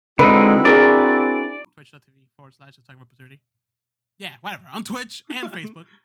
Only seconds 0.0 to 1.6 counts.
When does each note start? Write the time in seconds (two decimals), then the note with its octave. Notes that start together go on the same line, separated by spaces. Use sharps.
0.19 D3 G#3 C4 D#4 E4 F#4 B4
0.65 D4 G#4 A#4 D5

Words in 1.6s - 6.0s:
Twitch.tv forward slash attack of opportunity. Yeah, whatever. On Twitch and Facebook.